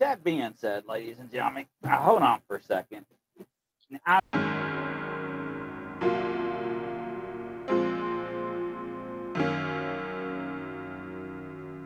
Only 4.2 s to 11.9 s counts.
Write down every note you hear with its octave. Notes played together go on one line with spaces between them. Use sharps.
G#1 F#2 D#3 G#3 C#4
C2 A#2 F#3 A#3 F4
A#2 F3 G#3 C4
F#2 D#3 A#3 C#4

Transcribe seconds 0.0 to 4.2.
that being said ladies and gentlemen now hold on for a second i